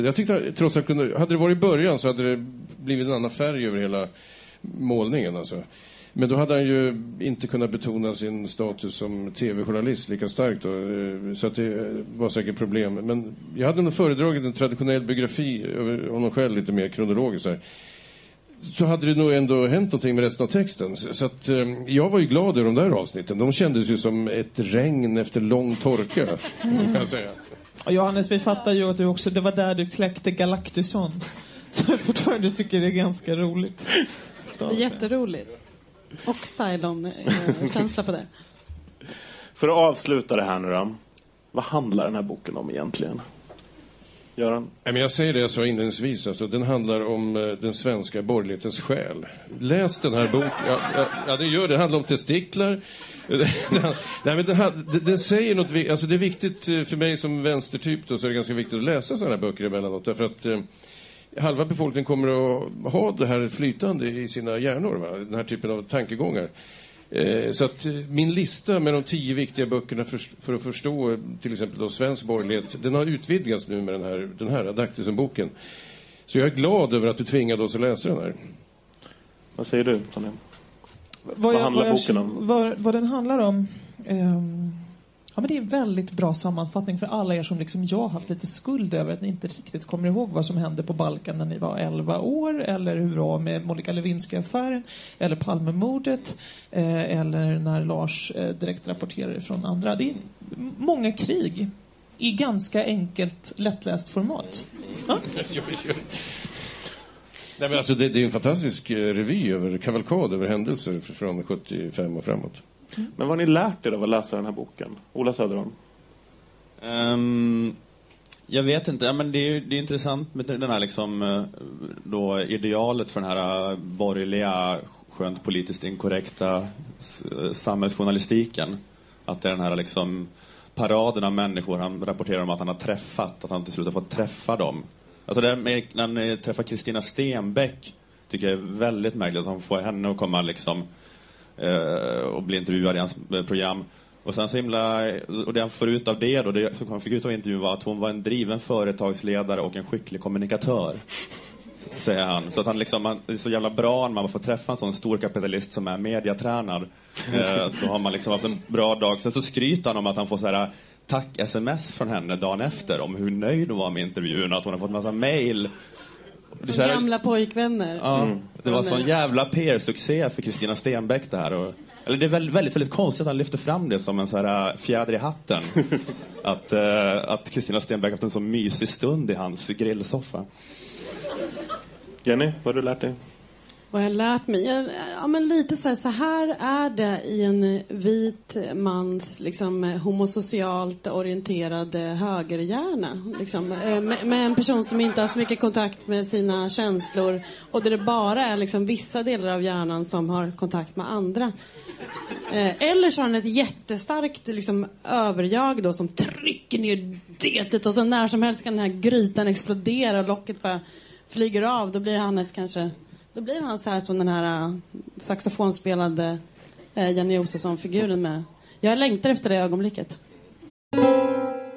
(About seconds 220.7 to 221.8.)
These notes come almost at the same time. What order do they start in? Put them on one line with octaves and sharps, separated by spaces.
C#4 B4 C4